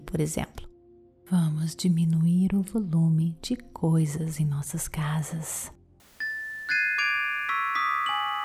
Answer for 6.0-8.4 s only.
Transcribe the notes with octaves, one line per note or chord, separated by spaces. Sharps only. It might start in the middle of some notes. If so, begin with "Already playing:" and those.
A6
F#6 G#6 A6 C7 D#7
D6 G#6 D7 F7
C#6 E6 B6
D6 D#6 B6
G#5 F#7